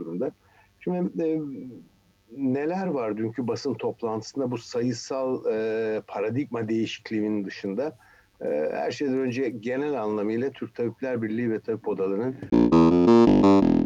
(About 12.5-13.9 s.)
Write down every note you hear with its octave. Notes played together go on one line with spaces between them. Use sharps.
A#1
E2
F2
A#2
G1
G2
E1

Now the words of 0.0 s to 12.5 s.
durumda. Şimdi e, neler var dünkü basın toplantısında bu sayısal e, paradigma değişikliğinin dışında? Ee, her şeyden önce genel anlamıyla Türk Tabipler Birliği ve Tabip Odaları'nın